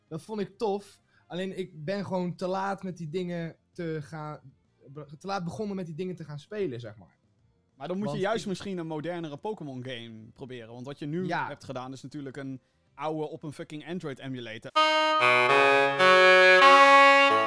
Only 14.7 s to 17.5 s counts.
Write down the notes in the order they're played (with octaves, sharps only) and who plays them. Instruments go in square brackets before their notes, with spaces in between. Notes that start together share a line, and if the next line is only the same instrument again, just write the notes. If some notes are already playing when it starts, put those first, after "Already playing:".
[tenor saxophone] D#4
B2
C#3
F#3
C#4
A2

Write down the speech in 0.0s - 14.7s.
Dat vond ik tof. Alleen ik ben gewoon te laat met die dingen te gaan te laat begonnen met die dingen te gaan spelen, zeg maar. Maar dan moet je juist ik- misschien een modernere Pokémon game proberen. Want wat je nu Ja. hebt gedaan is natuurlijk een oude op een fucking Android emulator.